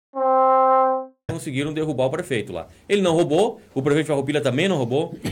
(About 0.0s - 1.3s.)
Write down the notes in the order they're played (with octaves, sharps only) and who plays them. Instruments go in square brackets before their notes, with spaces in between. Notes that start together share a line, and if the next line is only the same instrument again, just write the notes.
[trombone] C4